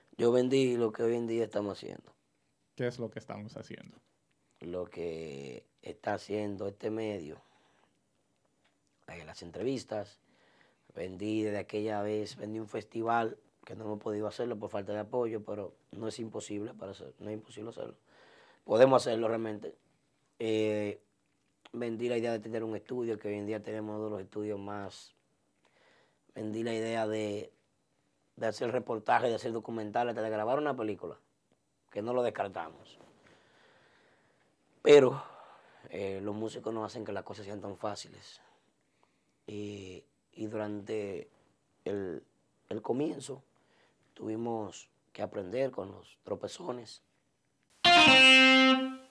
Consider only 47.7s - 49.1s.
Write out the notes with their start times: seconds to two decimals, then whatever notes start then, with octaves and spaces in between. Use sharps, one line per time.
47.86 F4
47.97 D#4
48.08 C4